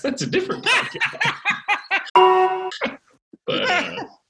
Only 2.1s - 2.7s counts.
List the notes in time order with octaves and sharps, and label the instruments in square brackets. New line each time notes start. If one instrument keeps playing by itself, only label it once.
[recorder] F#4 [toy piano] B5